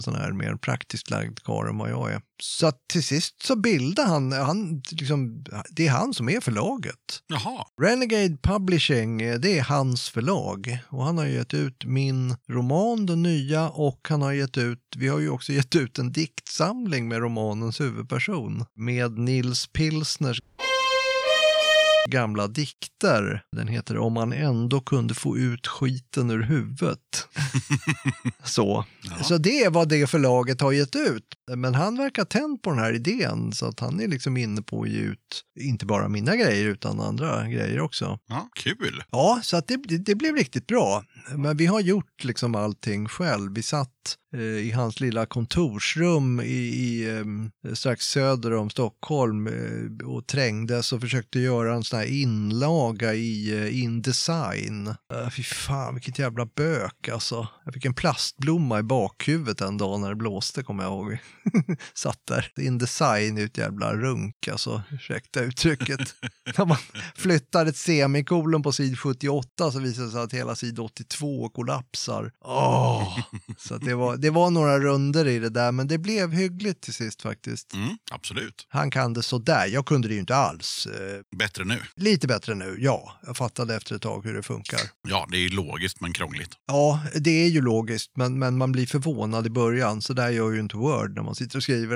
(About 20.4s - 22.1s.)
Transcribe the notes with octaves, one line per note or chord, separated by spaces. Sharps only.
C5
D#5
D#5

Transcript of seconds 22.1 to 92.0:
gamla dikter. Den heter Om man ändå kunde få ut skiten ur huvudet. Så. Ja. så det är vad det förlaget har gett ut. Men han verkar tänd på den här idén så att han är liksom inne på att ge ut inte bara mina grejer utan andra grejer också. ja, kul. Ja, så att det, det, det blev riktigt bra. Men vi har gjort liksom allting själv. Vi satt i hans lilla kontorsrum i, i, eh, strax söder om Stockholm eh, och trängdes och försökte göra en sån här inlaga i eh, InDesign. Fy fan, vilket jävla bök alltså. Jag fick en plastblomma i bakhuvudet en dag när det blåste, kommer jag ihåg. satt där. InDesign är ett jävla runk, alltså. Ursäkta uttrycket. när man flyttar ett semikolon på sid 78 så visar det sig att hela sid 82 kollapsar. Åh! Så att det, var, det var några runder i det där, men det blev hyggligt till sist faktiskt. Mm, absolut. Han kan det sådär, jag kunde det ju inte alls. Eh, Bättre nu. lite bättre nu, ja. Jag fattade efter ett tag hur det funkar. Ja, det är ju logiskt men krångligt. Ja, det är ju logiskt, men, men man blir förvånad i början. Så där gör ju inte Word när man sitter och skriver,